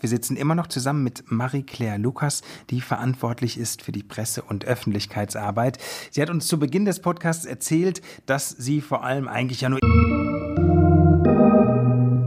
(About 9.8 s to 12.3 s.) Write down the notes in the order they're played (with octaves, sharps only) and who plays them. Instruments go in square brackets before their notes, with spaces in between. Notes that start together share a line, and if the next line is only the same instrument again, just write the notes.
[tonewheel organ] E2 A2 A#3 C#6 E6
D4
F2 D#3 F4
G#3 A#3 B3 G4 D#5
B2